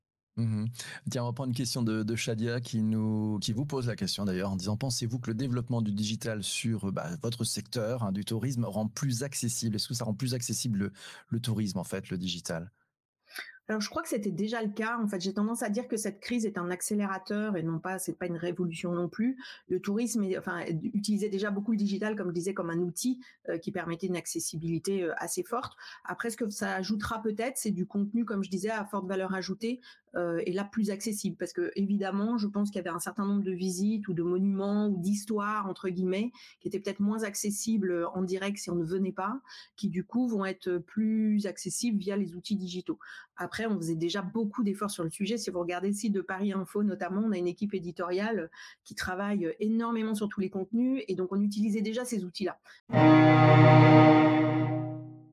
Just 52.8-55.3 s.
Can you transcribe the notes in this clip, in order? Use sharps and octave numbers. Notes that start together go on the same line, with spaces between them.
B2 D#3